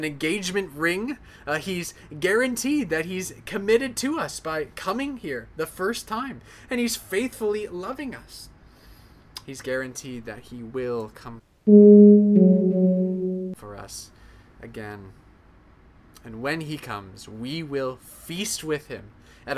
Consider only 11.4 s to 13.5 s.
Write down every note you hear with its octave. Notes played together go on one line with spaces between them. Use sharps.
G#3
F#3
F#3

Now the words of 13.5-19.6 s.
for us again. And when He comes, we will feast with Him at